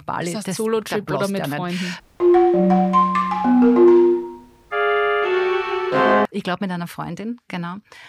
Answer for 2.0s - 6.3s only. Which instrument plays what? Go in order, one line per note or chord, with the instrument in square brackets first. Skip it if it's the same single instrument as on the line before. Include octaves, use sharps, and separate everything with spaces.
[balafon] F4
F#5
F#3
F#5
C6
D6
G#5
B3
A#4
F4
A#5
[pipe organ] G#4 D5 F5
[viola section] F#4 G4 [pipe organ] A4 A5
[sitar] G#2 C3 A3 [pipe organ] G#3 [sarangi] C5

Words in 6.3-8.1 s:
Ich glaube mit einer Freundin, genau.